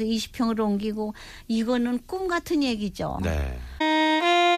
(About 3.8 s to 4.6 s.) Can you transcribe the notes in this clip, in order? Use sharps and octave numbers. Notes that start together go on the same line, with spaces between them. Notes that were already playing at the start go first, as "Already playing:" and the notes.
Already playing: D#4
F4